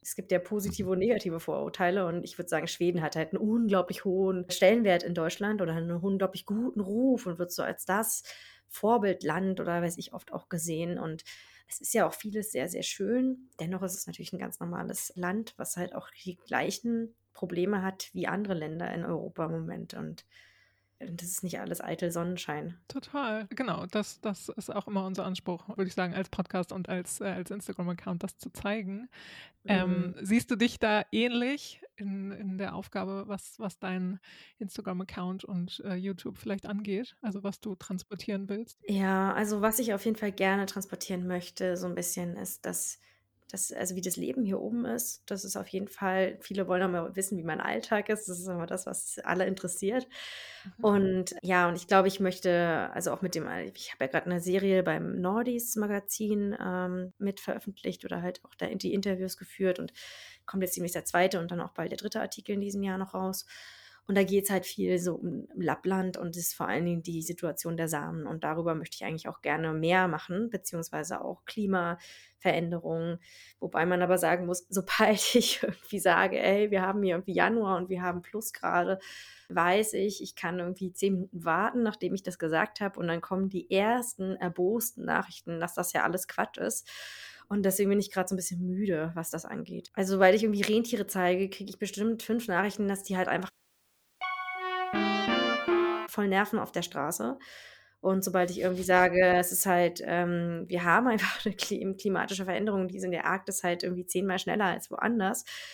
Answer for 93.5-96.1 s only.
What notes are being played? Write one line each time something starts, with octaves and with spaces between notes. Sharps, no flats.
F#5 C#6
F#4
G#3 E4 G4
A#3 C4 F4 D5
A3 F4 G#4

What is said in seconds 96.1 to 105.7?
voll nerven auf der Straße. Und sobald ich irgendwie sage, es ist halt, ähm, wir haben einfach eine klimatische Veränderung, die ist in der Arktis halt irgendwie zehnmal schneller als woanders,